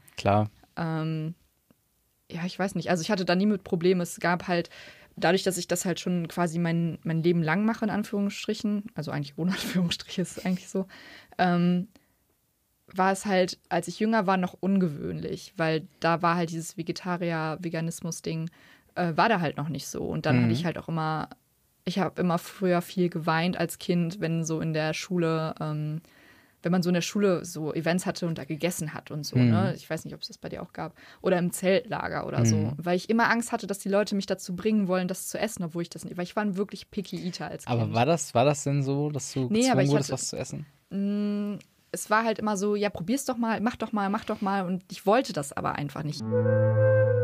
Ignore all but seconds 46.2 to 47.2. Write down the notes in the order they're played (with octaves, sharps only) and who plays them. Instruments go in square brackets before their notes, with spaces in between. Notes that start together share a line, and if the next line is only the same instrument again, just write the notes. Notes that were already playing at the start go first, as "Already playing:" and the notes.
Already playing: [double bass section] A2
[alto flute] B4
C5
C5
B4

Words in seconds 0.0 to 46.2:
klar. Ähm, ja, ich weiß nicht. Also ich hatte da nie mit Problemen. Es gab halt, dadurch, dass ich das halt schon quasi mein, mein Leben lang mache, in Anführungsstrichen, also eigentlich ohne Anführungsstriche ist es eigentlich so, ähm, war es halt, als ich jünger war, noch ungewöhnlich, weil da war halt dieses Vegetarier-Veganismus-Ding, äh, war da halt noch nicht so. Und dann Mhm. hatte ich halt auch immer, ich habe immer früher viel geweint als Kind, wenn so in der Schule, ähm, wenn man so in der Schule so Events hatte und da gegessen hat und so, Mhm. ne? Ich weiß nicht, ob es das bei dir auch gab. Oder im Zeltlager oder so. Mhm. Weil ich immer Angst hatte, dass die Leute mich dazu bringen wollen, das zu essen, obwohl ich das nicht. Weil ich war ein wirklich picky Eater als Kind. Aber war das, war das denn so, dass du Nee, aber ich wurdest, hatte- was zu essen? es war halt immer so, ja, probier's doch mal, mach doch mal, mach doch mal. Und ich wollte das aber einfach nicht.